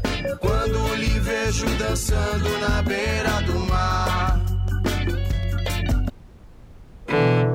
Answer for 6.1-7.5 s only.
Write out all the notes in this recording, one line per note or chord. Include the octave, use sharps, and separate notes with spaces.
B2 D3 E3